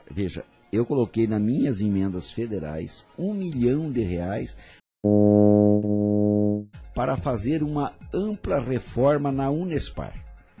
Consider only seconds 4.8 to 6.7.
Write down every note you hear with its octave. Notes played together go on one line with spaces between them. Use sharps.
G#2
G#2